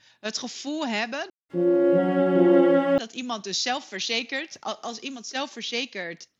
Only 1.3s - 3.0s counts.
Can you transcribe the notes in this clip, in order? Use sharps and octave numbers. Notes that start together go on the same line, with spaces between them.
F3 C#4
F#3
F3